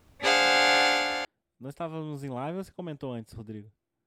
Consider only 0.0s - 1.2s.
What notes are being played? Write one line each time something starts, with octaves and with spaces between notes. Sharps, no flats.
D4 G#4 C5 F5 F#5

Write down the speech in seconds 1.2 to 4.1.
Nós estávamos em live ou você comentou antes, Rodrigo?